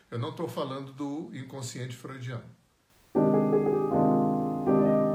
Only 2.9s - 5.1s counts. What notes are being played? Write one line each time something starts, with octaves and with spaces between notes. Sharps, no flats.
C3 D#3 G#3 D4 G4
G#4
G#4
G#4
G4
C3 D#3 G#3 D4 F4
C3 D#3 G#3 D4 G4
D5
D#5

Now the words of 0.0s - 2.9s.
Eu não estou falando do inconsciente freudiano.